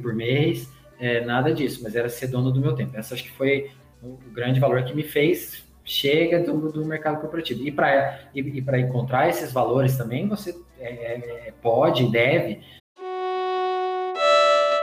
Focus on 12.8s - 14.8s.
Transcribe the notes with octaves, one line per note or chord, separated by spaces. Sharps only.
F#4
D5 E5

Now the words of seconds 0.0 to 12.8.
por mês, é, nada disso, mas era ser dono do meu tempo. Essa acho que foi o, grande valor que me fez chega do, do mercado corporativo. E para e, e encontrar esses valores também, você é, é pode e deve